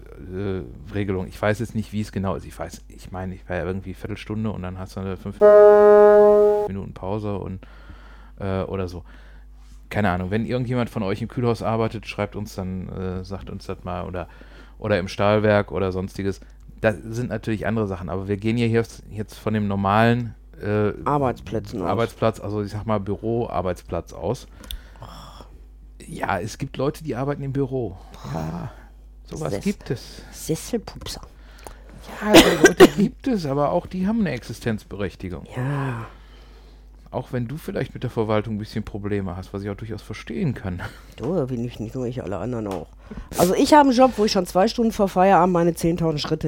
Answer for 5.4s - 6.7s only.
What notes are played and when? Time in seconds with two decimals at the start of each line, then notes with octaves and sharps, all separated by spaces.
5.41 G#3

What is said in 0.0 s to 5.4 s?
äh, Regelungen. Ich weiß jetzt nicht, wie es genau ist. Ich weiß, ich meine, ich war ja irgendwie Viertelstunde und dann hast du eine fünf